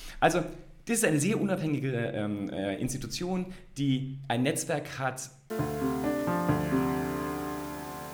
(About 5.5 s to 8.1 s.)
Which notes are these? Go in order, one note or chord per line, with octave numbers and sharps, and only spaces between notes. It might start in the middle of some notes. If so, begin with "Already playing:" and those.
Already playing: A3 F4
D2
C3
D4
F3
D2
C3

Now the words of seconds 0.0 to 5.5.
Also, das ist eine sehr unabhängige ähm, äh, Institution, die ein Netzwerk hat